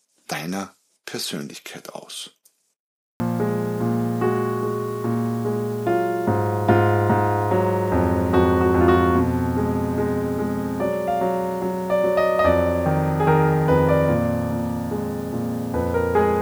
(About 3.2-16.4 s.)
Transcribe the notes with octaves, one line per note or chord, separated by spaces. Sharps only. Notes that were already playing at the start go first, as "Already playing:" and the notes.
Already playing: A#2 F3
G#3
A#2
G#3 F#4
G#3
A#2
G#3
F#3 F4
G#2
G#2 F4
G#2
F#3
F2
F2 F#4
F#4
F2
F4
F#4
B2
G#3
G#3
G#3
F#3 D5
F5
F#3
F#3
D5
F#3
D#5
D#5
F2 D5
D#3
G#4
D#3 A#4
F2 B4
D5
A#2
A#2
G#3
A#2
F2 B4
A#4
G#3 G#4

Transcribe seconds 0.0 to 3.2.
deiner Persönlichkeit aus.